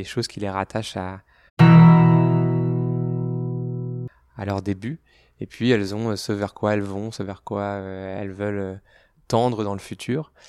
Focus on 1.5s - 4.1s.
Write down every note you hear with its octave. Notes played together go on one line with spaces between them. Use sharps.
B2 E3 E5 A#5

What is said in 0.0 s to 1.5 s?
choses qui les rattachent à,